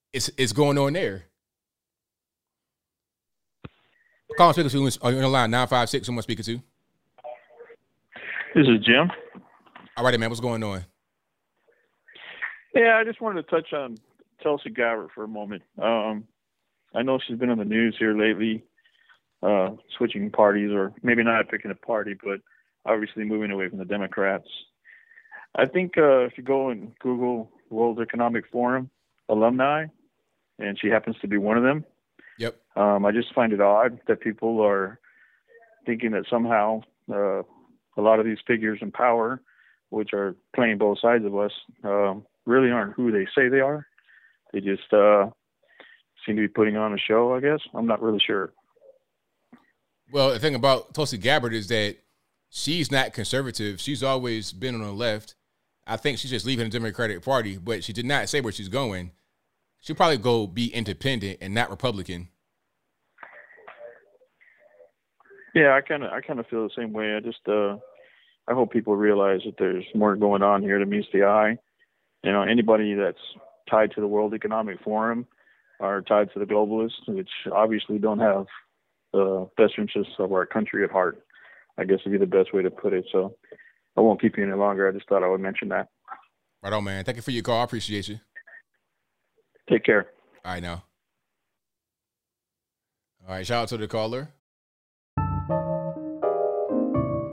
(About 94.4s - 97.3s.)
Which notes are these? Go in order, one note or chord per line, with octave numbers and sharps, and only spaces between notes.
C2 F#2 D3 A5 E6
E3 C#5 D#5 A5
D#4
G4 G#4 B4 D5 D#5 F5
A#3 C4 D4 D#4 C5
D#2 A2 C3 E4 D5 C#6